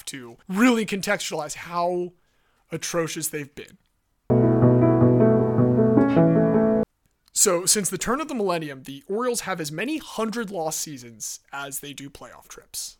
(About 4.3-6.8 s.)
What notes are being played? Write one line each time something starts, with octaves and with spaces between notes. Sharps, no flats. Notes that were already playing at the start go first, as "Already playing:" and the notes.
Already playing: B1 B2 A3
E4
B2
E4
B2
A3
A3
B2
A3
C#4
E3
A3
A3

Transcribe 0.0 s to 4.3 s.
to really contextualize how atrocious they've been.